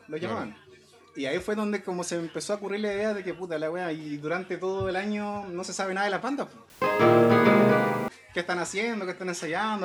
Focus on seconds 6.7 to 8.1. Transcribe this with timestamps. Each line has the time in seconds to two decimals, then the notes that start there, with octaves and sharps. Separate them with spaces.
6.82 D#4 G#4 C5
6.99 A#2 D#3 A#3 E4
7.30 B3 G4 G#4 F#5
7.45 C3 G#3 A#3
7.69 A#3 G4 B4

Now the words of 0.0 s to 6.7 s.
lo llamaban. Y ahí fue donde como se empezó a ocurrir la idea de que puta la wea, y durante todo el año no se sabe nada de las bandas.